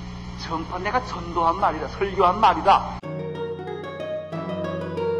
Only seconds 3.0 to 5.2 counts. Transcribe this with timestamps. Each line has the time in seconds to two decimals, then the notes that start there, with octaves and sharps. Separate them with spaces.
3.03 F#2 D#3 C#5
3.19 A#4
3.35 A#4
3.59 F#4
3.67 G#4
3.84 C#5
4.00 D#5
4.32 F#2 E3 E5
4.49 D#5
4.64 C#5
4.81 B4
4.97 A#4